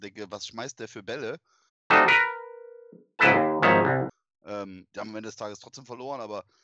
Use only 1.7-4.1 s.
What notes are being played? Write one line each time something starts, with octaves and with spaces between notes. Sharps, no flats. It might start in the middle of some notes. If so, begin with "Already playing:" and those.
G3 A3 C4 D#4 F#4 A4
A#4 B4
C#2 G#2 E4 A4 B4 A5
D#2
G#1 D#3 F3 C#5 E5
C2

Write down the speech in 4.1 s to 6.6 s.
Ähm, die haben am Ende des Tages trotzdem verloren, aber